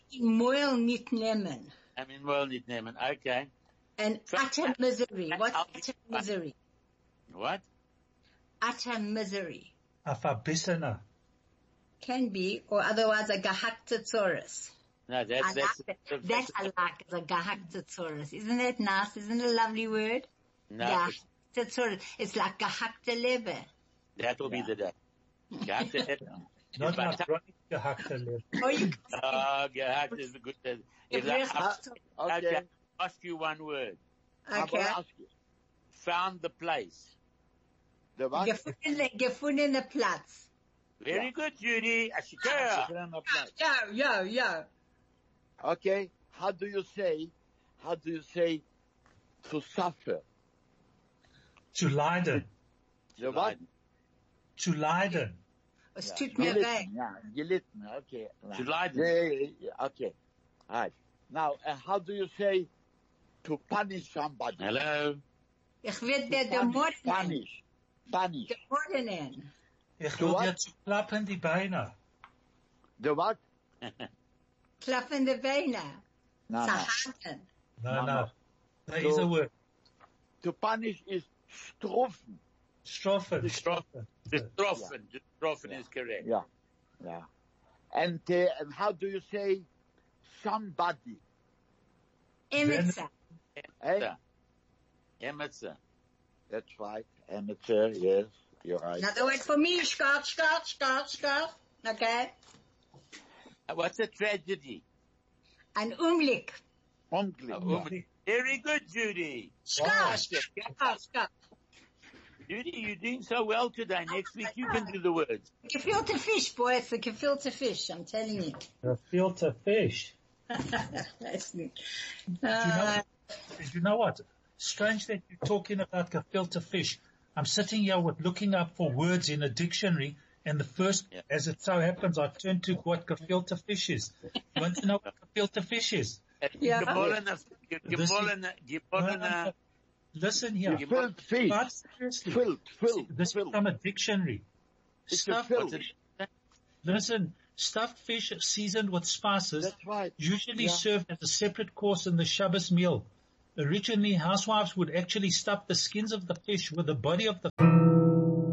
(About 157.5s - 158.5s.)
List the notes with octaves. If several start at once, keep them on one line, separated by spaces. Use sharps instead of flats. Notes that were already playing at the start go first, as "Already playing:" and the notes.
C3 E3 F3 D#4 E6 D#7